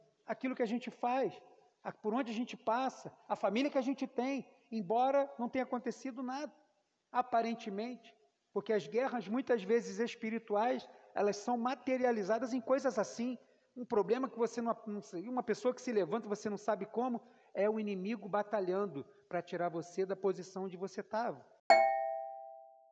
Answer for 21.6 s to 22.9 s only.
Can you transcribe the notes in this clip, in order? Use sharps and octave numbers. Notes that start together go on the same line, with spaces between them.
E5 G5